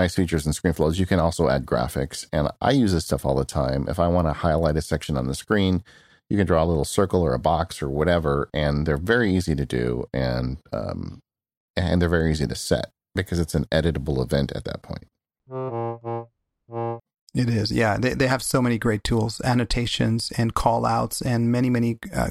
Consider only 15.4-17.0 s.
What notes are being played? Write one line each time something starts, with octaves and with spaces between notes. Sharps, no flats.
C3
A#2
A#2
A#2